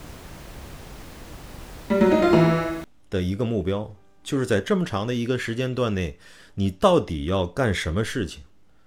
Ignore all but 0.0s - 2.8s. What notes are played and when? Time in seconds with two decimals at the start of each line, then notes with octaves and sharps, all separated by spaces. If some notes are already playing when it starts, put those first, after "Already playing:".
1.90 G3
2.01 F#3
2.11 D#4
2.22 F4
2.33 E3